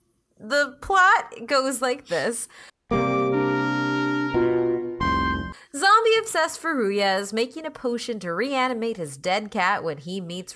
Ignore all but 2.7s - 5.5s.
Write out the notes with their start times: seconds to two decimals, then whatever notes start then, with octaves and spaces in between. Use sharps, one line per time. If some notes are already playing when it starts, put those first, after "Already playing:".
2.91 C3 G3 A#3 D6
3.34 D4 A#4
4.34 B2 F4
5.01 F1 C2 C6 G6